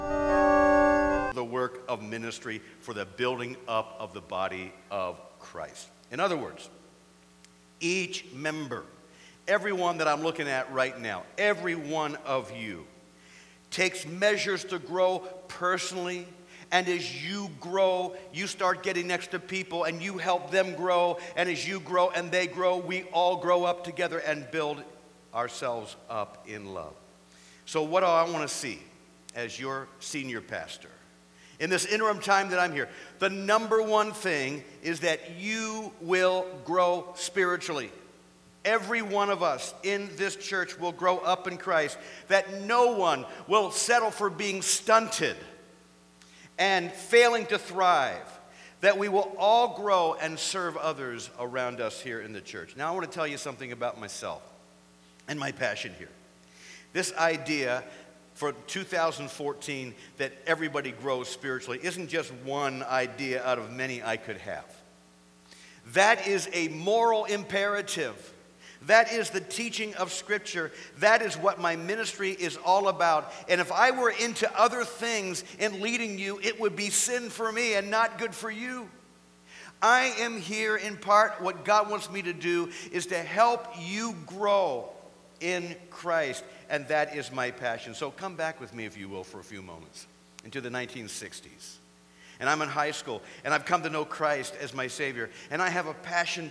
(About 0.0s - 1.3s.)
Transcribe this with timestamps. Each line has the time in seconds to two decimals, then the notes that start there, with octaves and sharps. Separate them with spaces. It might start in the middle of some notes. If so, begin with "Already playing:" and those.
Already playing: D4 G4
0.09 D#5
0.28 C#5
1.09 C5